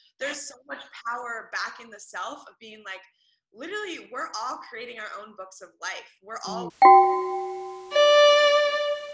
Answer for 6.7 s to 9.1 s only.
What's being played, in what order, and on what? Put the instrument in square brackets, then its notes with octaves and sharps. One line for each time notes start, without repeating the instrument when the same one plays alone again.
[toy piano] F#4 G5
[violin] D5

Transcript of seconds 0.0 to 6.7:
there's so much power back in the self of being like literally we're all creating our own books of life we're all mm.